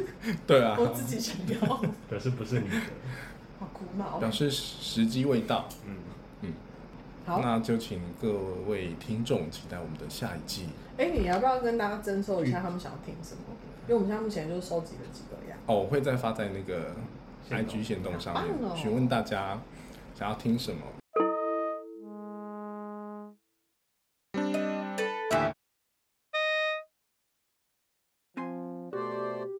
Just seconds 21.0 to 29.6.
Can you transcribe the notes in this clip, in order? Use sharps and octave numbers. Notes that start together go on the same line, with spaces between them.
E4 A4 D#5
G#3
G3 C4 D4
D#5
A4 B4
D#2 A2 D3 E3 G4 E5
D#5
F3 C4 G#5 C6
B2 A3 F#4 G4 C5 D5